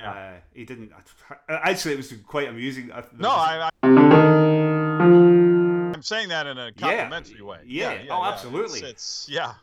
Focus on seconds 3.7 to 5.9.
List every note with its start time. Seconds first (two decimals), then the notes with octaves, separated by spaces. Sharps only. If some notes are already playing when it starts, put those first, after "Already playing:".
3.83 C3
3.97 D3
4.11 D#3
5.00 F3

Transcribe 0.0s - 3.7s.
Yeah. Uh, he didn't. Actually, it was quite amusing. No, I,